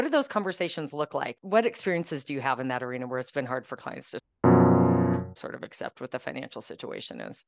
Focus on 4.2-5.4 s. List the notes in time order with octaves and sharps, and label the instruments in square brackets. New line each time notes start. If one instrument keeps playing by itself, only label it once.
[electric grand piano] F#2 B2 F3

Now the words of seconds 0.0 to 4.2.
do those conversations look like? What experiences do you have in that arena where it's been hard for clients to